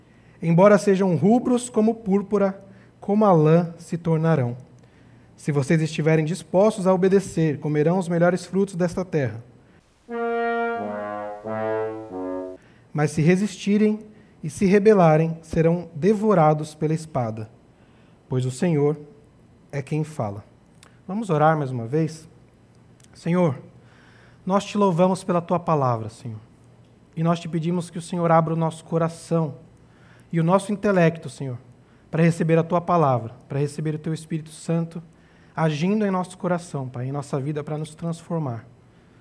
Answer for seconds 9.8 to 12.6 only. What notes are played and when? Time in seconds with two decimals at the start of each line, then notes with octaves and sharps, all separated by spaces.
10.10 A#3
10.77 G#2
11.44 A2
12.09 F#2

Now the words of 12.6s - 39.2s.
Mas se resistirem e se rebelarem, serão devorados pela espada. Pois o Senhor é quem fala. Vamos orar mais uma vez? Senhor, nós te louvamos pela tua palavra, Senhor. E nós te pedimos que o Senhor abra o nosso coração e o nosso intelecto, Senhor, para receber a tua palavra, para receber o teu Espírito Santo agindo em nosso coração, Pai, em nossa vida para nos transformar.